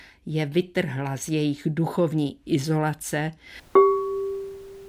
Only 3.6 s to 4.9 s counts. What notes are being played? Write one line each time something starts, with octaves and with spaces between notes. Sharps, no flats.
G4